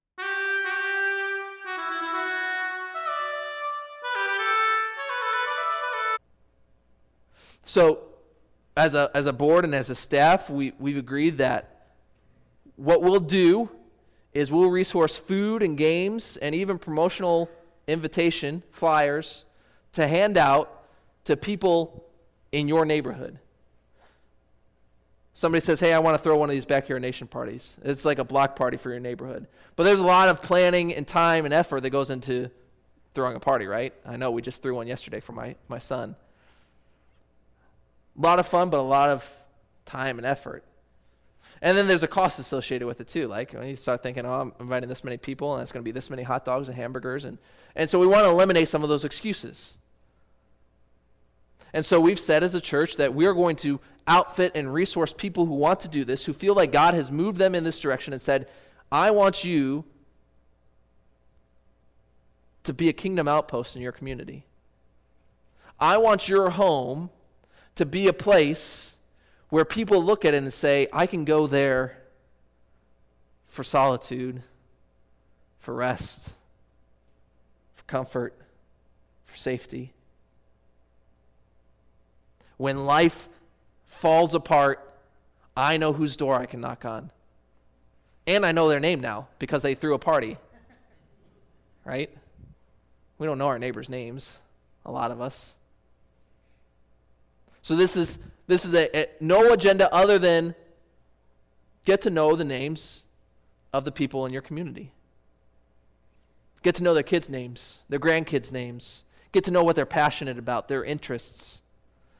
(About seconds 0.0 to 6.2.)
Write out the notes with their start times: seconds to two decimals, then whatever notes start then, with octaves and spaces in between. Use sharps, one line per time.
0.18 F#4
0.23 G4
0.65 F#4
0.70 G4
1.66 F#4
1.77 E4
1.90 E4
2.01 E4
2.13 F#4
2.95 E5
3.08 D5
4.04 B4
4.15 G4
4.27 G4
4.39 A4
4.98 C#5
5.10 B4
5.22 A4
5.34 B4
5.46 D5
5.58 E5
5.70 D5
5.82 B4
5.93 A4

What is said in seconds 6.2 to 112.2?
So, as a, as a board and as a staff, we, we've agreed that what we'll do is we'll resource food and games and even promotional invitation flyers to hand out to people in your neighborhood. Somebody says, Hey, I want to throw one of these backyard nation parties. It's like a block party for your neighborhood. But there's a lot of planning and time and effort that goes into throwing a party, right? I know we just threw one yesterday for my, my son. A lot of fun, but a lot of time and effort. And then there's a cost associated with it too. Like when you start thinking, oh, I'm inviting this many people, and it's going to be this many hot dogs and hamburgers, and and so we want to eliminate some of those excuses. And so we've said as a church that we are going to outfit and resource people who want to do this, who feel like God has moved them in this direction and said, I want you to be a kingdom outpost in your community. I want your home to be a place where people look at it and say, I can go there for solitude, for rest, for comfort, for safety. When life falls apart, I know whose door I can knock on. And I know their name now because they threw a party. Right? We don't know our neighbors' names, a lot of us. So this is this is a, a, no agenda other than get to know the names of the people in your community. Get to know their kids' names, their grandkids' names. Get to know what they're passionate about, their interests,